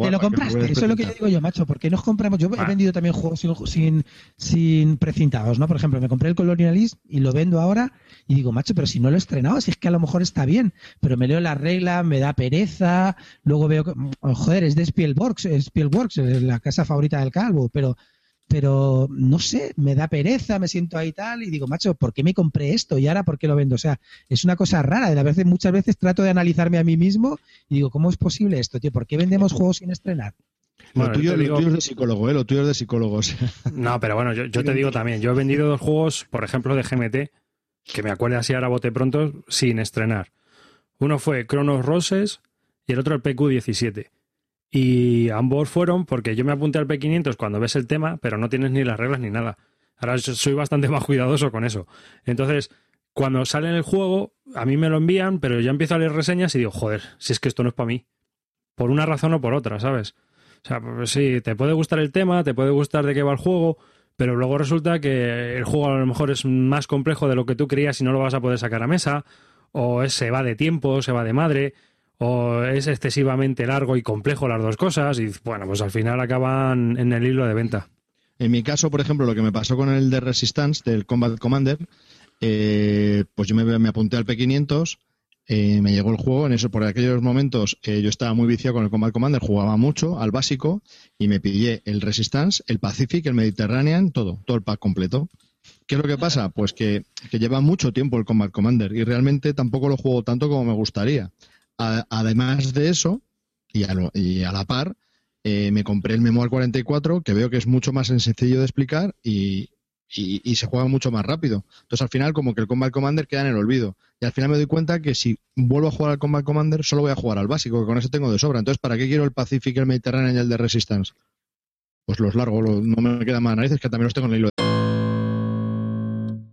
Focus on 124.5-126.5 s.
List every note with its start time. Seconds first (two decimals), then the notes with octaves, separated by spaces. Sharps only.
124.58 A1 G#5 C6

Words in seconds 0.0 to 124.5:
¿Te lo compraste? eso es lo que yo digo yo, macho, porque nos compramos... Yo he ah. vendido también juegos sin, sin, precintados, ¿no? Por ejemplo, me compré el Colonialist y lo vendo ahora y digo, macho, pero si no lo he estrenado, si es que a lo mejor está bien, pero me leo la regla, me da pereza, luego veo que, joder, es de Spielworks, es Spielworks, es la casa favorita del calvo, pero pero no sé, me da pereza, me siento ahí tal y digo, macho, ¿por qué me compré esto y ahora por qué lo vendo? O sea, es una cosa rara. De la vez, muchas veces trato de analizarme a mí mismo y digo, ¿cómo es posible esto, tío? ¿Por qué vendemos juegos sin estrenar? lo, tuyo, es de psicólogo, ¿eh? Lo tuyo es de psicólogos. No, pero bueno, yo, yo te digo también, yo he vendido dos juegos, por ejemplo, de GMT, que me acuerdo así ahora bote pronto, sin estrenar. Uno fue Cronos Roses y el otro el PQ17. Y ambos fueron porque yo me apunté al P500 cuando ves el tema, pero no tienes ni las reglas ni nada. Ahora soy bastante más cuidadoso con eso. Entonces, cuando sale en el juego, a mí me lo envían, pero yo empiezo a leer reseñas y digo, joder, si es que esto no es para mí. Por una razón o por otra, ¿sabes? O sea, pues sí, te puede gustar el tema, te puede gustar de qué va el juego, pero luego resulta que el juego a lo mejor es más complejo de lo que tú creías y no lo vas a poder sacar a mesa, o se va de tiempo, se va de madre, o es excesivamente largo y complejo las dos cosas y bueno, pues al final acaban en el hilo de venta. En mi caso, por ejemplo, lo que me pasó con el de Resistance, del Combat Commander, eh, pues yo me, apunté al P500, eh, me llegó el juego, en eso por aquellos momentos eh, yo estaba muy viciado con el Combat Commander, jugaba mucho al básico y me pillé el Resistance, el Pacific, el Mediterranean, todo, todo el pack completo. ¿Qué es lo que pasa? Pues que, que lleva mucho tiempo el Combat Commander y realmente tampoco lo juego tanto como me gustaría además de eso, y a, la par, eh, me compré el Memoir 44, que veo que es mucho más sencillo de explicar y, se juega mucho más rápido. Entonces, al final, como que el Combat Commander queda en el olvido. Y al final me doy cuenta que si vuelvo a jugar al Combat Commander, solo voy a jugar al básico, que con eso tengo de sobra. Entonces, ¿para qué quiero el Pacific, el Mediterráneo y el de Resistance? Pues los largo, no me quedan más narices, que también los tengo en el hilo